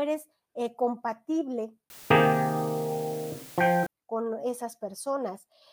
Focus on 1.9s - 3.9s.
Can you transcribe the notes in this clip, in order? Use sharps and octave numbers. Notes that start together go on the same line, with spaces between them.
C3 D#3 A#3 D#4 G4 G#4
F3 G5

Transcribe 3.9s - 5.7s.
con esas personas.